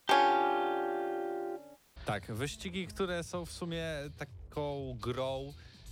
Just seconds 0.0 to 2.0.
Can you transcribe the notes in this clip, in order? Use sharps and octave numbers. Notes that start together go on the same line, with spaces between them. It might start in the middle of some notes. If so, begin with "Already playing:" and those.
D3 C#4 F4 G4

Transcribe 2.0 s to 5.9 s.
Tak, wyścigi, które są w sumie taką grą